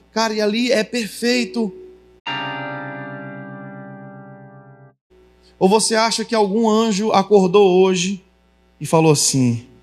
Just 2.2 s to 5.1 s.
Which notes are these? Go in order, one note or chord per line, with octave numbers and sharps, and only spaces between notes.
C2 C#3 G3 D4 A#5